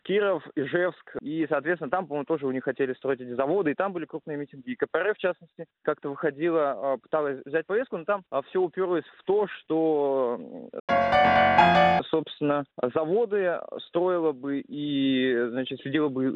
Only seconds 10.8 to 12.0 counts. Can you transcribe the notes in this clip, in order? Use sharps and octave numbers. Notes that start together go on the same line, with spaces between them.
F#1 C#5 F5
D5 F#5
F#1
D5 F#5
F2 F5 G#5
D5 F#5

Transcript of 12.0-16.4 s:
собственно, заводы строило бы и значит, следила бы